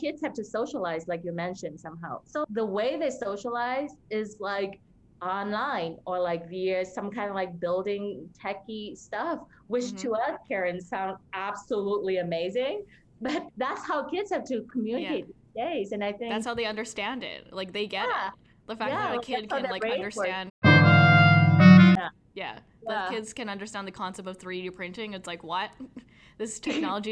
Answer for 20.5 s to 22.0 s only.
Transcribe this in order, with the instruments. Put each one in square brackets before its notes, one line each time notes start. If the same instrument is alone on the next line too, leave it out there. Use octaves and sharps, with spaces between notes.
[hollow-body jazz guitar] G#2 D3 E3 [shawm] C5
[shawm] F5
[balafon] F#3 [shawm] F#4
[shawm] F4